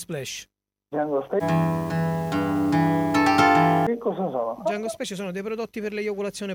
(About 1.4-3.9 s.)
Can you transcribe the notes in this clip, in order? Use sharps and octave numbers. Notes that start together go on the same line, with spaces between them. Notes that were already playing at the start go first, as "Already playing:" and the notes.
Already playing: G2 E3 E4
E2
E3
G2
E3
G2 A4
G4
F4 A4
E3